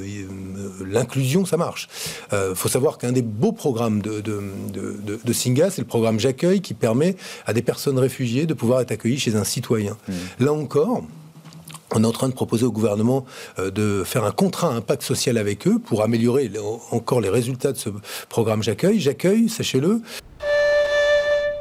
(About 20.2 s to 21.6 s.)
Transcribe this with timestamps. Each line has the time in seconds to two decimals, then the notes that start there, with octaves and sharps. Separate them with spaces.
20.43 D5
20.89 D5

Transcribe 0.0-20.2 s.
l'inclusion, ça marche. Il faut savoir qu'un des beaux programmes de, de, de, de Singa, c'est le programme J'accueille, qui permet à des personnes réfugiées de pouvoir être accueillies chez un citoyen. Mmh. Là encore, on est en train de proposer au gouvernement euh, de faire un contrat impact social avec eux pour améliorer encore les résultats de ce programme J'accueille. J'accueille, sachez-le,